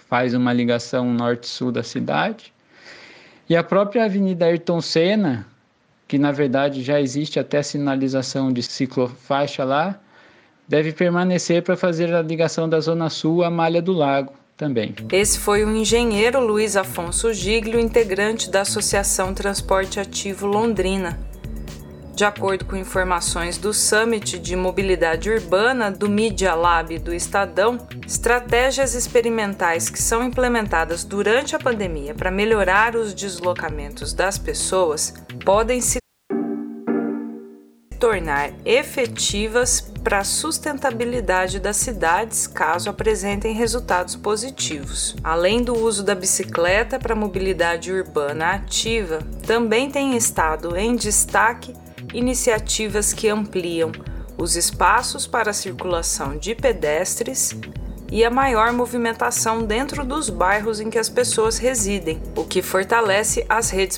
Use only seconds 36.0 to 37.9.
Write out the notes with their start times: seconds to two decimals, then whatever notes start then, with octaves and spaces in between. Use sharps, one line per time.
36.30 A#3 D4 G4
36.87 A#3 D4 G4 A#4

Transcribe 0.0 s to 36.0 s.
faz uma ligação norte-sul da cidade. E a própria Avenida Ayrton Senna, que na verdade já existe até sinalização de ciclofaixa lá, deve permanecer para fazer a ligação da Zona Sul à Malha do Lago também. Esse foi o engenheiro Luiz Afonso Giglio, integrante da Associação Transporte Ativo Londrina. De acordo com informações do Summit de Mobilidade Urbana do Media Lab do Estadão, estratégias experimentais que são implementadas durante a pandemia para melhorar os deslocamentos das pessoas podem se